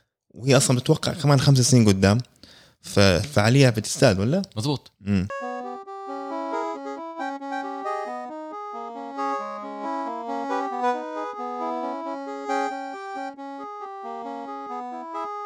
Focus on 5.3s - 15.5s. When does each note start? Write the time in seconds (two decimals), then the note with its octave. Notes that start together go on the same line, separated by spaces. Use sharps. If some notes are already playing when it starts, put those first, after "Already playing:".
Already playing: C#5
5.42 B3
5.64 G4
5.86 G4
6.08 C#4
6.30 E4
6.52 G#4 A#4
6.74 C#4
6.85 G#4
6.97 E4
7.19 C#4 G5
7.40 C#4
7.51 G5
7.63 G4
7.85 G#4 D#5
8.06 B3
8.29 D#4
8.51 G#4
8.74 A#3
8.95 C#4
9.17 G#4 C#5
9.39 G#3
9.62 C#4
9.83 E4
10.05 A#3
10.28 C#4
10.49 G4 B4
10.71 B3
10.83 B4
10.94 D#4
11.16 G#4
11.39 B3
11.60 E4
11.82 C#4
12.05 C#4
12.27 G#4
12.48 C#4 G5
12.70 C#4
12.93 G4
13.15 C#4
13.37 C#4
13.59 G#4
13.81 G4
14.04 A#3
14.25 C#4
14.47 G#4
14.69 B3
14.92 E4
15.14 G#4 E5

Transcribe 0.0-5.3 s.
وهي أصلا بتوقع كمان خمس سنين قدام ففعالية بتزداد ولا؟ مظبوط مم.